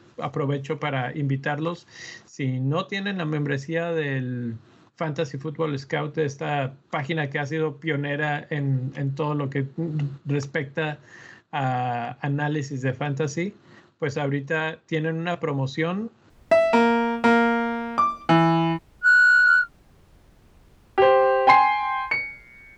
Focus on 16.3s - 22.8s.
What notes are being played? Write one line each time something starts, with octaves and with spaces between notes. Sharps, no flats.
E5
A#3
A#3
D6
E3
F6 F#6
G4 C5
G5 G#5 C6 C7
C#7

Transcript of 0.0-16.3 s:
aprovecho para invitarlos. Si no tienen la membresía del Fantasy Football Scout, esta página que ha sido pionera en, en todo lo que respecta a análisis de fantasy, pues ahorita tienen una promoción